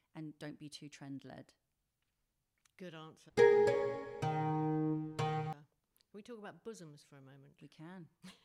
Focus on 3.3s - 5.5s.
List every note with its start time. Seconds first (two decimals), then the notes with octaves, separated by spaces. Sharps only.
3.37 G#4 A#4
3.67 C#4
4.22 D#3
5.19 D#3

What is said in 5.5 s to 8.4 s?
Can we talk about bosoms for a moment? We can.